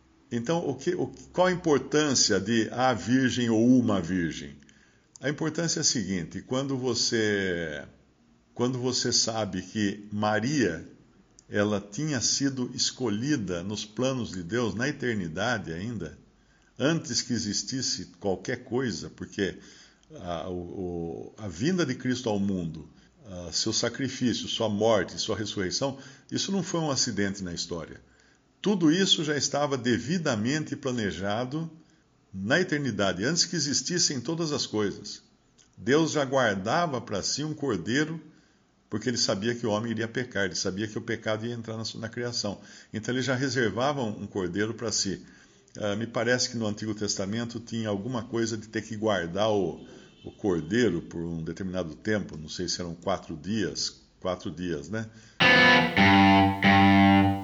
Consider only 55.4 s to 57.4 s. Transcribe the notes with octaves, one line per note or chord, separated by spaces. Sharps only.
F3 B3
G2
G2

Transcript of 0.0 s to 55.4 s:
Então, o que, o, qual a importância de a virgem ou uma virgem? A importância é a seguinte: quando você, quando você sabe que Maria ela tinha sido escolhida nos planos de Deus na eternidade ainda, antes que existisse qualquer coisa, porque a, o, a vinda de Cristo ao mundo, seu sacrifício, sua morte, sua ressurreição, isso não foi um acidente na história. Tudo isso já estava devidamente planejado na eternidade, antes que existissem todas as coisas. Deus já guardava para si um cordeiro porque ele sabia que o homem iria pecar, ele sabia que o pecado ia entrar na, na criação. Então ele já reservava um cordeiro para si. Uh, me parece que no Antigo Testamento tinha alguma coisa de ter que guardar o, o cordeiro por um determinado tempo, não sei se eram quatro dias, quatro dias, né?